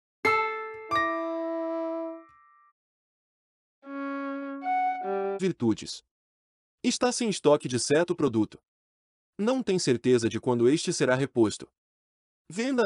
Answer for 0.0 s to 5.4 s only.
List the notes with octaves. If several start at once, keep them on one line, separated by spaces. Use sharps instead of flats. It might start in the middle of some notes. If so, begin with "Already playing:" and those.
A4 E6 C7
E4 D6 A#6
C#4
F#5
G3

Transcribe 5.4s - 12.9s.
virtudes. Está sem estoque de certo produto. Não tem certeza de quando este será reposto. Venda